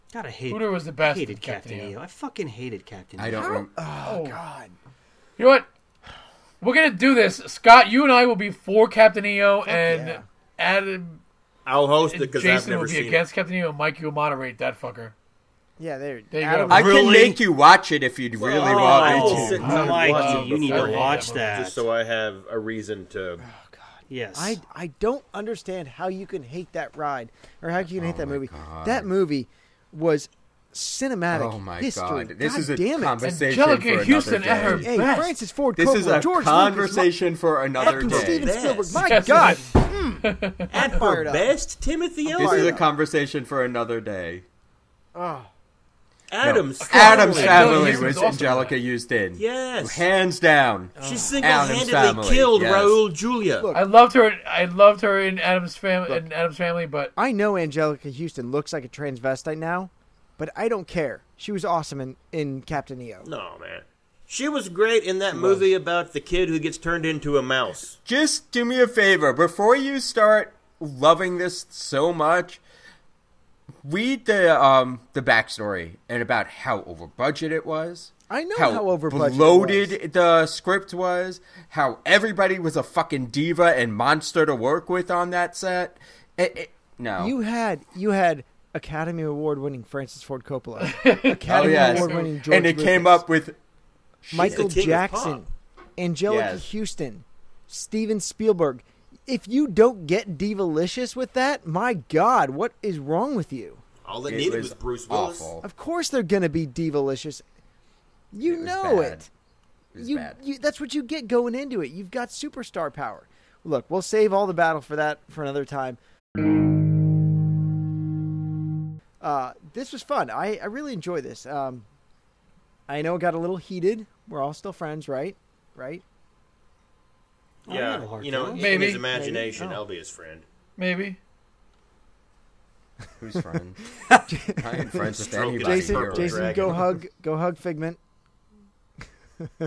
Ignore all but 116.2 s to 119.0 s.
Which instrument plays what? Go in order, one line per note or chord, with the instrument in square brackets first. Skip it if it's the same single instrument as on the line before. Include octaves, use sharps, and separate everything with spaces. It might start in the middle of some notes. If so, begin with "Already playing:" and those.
[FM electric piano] G#2 D#3